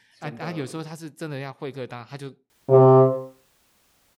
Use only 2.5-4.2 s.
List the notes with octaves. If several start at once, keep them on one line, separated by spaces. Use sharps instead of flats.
C3